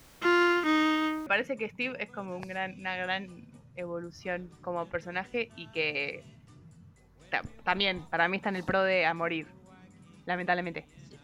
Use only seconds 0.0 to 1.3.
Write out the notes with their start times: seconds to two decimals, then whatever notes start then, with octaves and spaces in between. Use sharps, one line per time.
0.23 F4
0.66 D#4